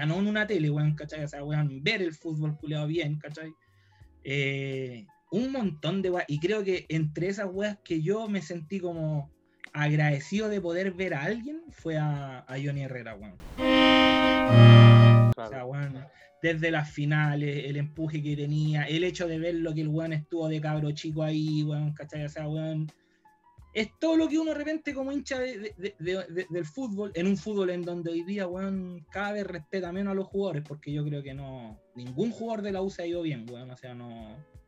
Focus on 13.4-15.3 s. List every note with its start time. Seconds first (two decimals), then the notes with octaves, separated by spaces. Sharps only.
13.61 C4 D#4
14.48 A#2 G3 D#5